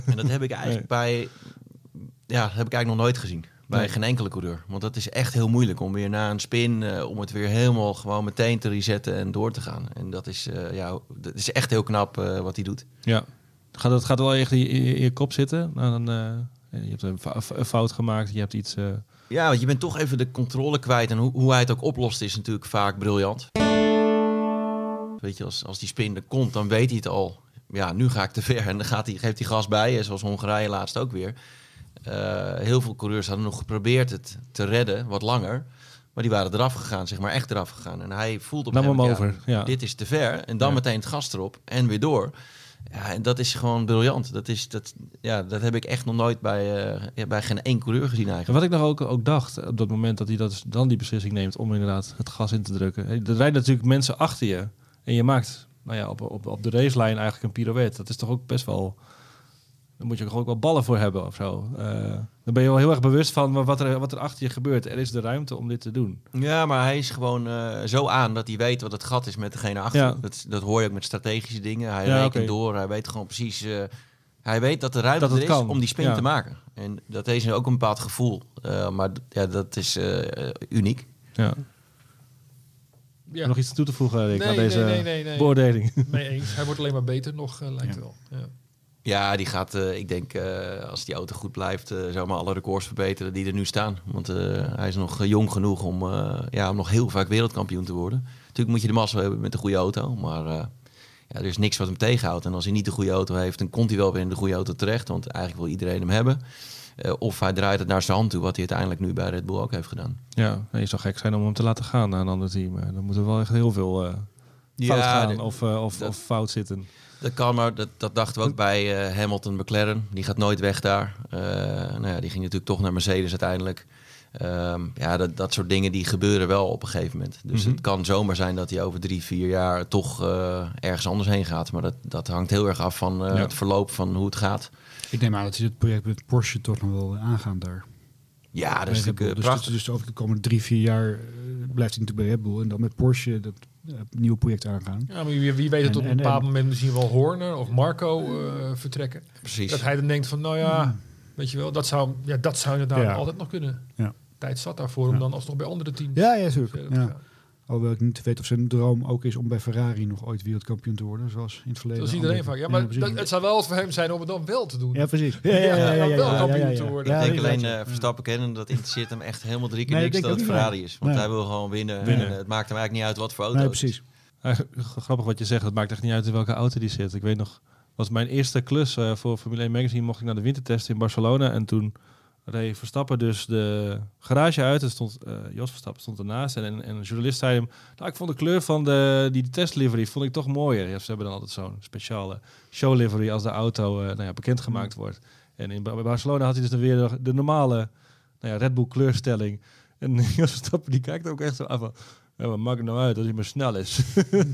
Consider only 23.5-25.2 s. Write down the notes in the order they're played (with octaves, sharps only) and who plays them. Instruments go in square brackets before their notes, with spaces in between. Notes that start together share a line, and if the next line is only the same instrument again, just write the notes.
[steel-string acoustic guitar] A3 D4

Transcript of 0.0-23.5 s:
En dat heb ik eigenlijk bij, ja, dat heb ik eigenlijk nog nooit gezien. Bij geen enkele coureur. Want dat is echt heel moeilijk om weer na een spin, eh, om het weer helemaal gewoon meteen te resetten en door te gaan. En dat is, eh, ja, dat is echt heel knap eh, wat hij doet. Ja. Gaat het gaat wel echt in je, in je kop zitten? Nou, dan, je hebt een fou- een fout gemaakt, je hebt iets... Ja, want je bent toch even de controle kwijt. En hoe, hoe hij het ook oplost is natuurlijk vaak briljant.